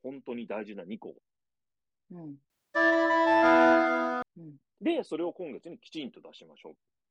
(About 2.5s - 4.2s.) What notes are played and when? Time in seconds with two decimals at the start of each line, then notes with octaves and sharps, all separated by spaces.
2.75 E4 D5
2.92 B5
3.09 E4 B5
3.27 A5
3.42 B3 F5
3.76 B3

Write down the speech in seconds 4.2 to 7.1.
うん。で、それを今月にきちんと出しましょ